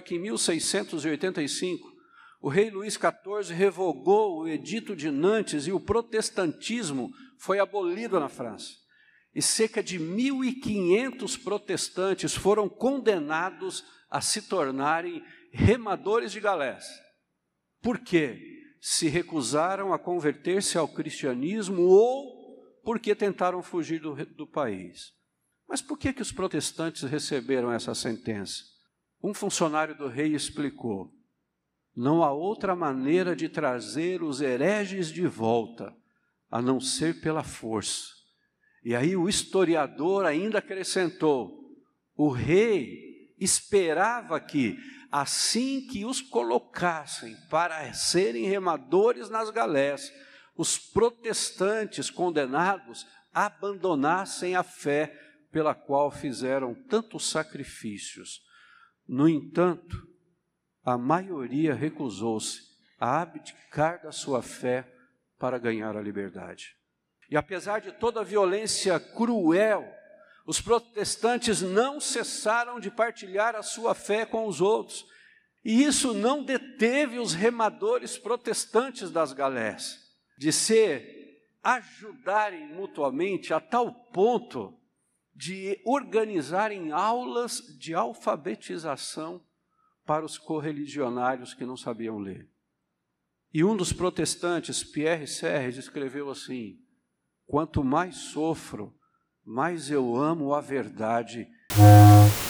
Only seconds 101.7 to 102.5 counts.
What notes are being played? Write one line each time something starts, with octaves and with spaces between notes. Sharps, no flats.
G#2